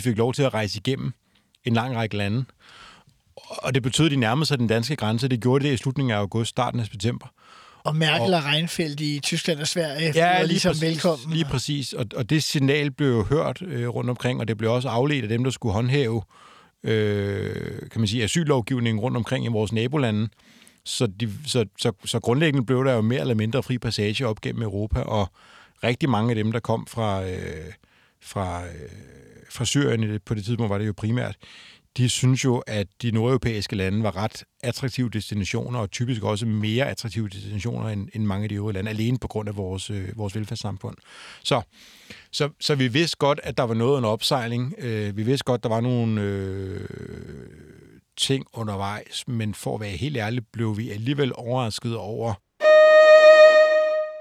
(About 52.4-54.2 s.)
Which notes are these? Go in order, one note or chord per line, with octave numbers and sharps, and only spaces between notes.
D#5